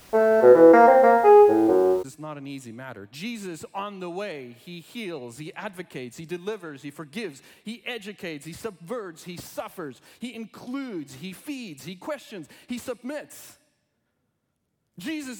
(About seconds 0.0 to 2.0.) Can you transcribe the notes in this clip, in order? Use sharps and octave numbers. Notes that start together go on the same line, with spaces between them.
A3
B2
E3
A#3
C4
A#3
G#4
A2
F#2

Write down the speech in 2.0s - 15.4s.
is not an easy matter. Jesus, on the way, he heals, he advocates, he delivers, he forgives, he educates, he subverts, he suffers, he includes, he feeds, he questions, he submits. Jesus